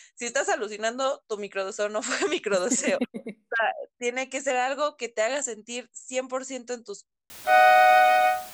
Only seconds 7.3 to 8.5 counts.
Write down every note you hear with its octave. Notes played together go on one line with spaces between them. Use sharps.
D#5 F#5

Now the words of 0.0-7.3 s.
si estás alucinando, tu microdoseo no fue microdoseo. o sea, tiene que ser algo que te haga sentir 100% en tus,